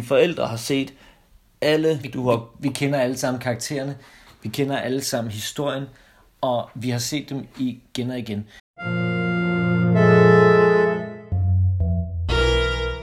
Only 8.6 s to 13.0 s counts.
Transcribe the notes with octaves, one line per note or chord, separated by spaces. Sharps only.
F#2 A#2 F3 F5
G#3 A4 E5
F#2
F2
B1 E3 A#4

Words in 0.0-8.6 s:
forældre har set, alle vi, du har... Vi, vi kender alle sammen karaktererne, vi kender alle sammen historien, og vi har set dem igen og igen.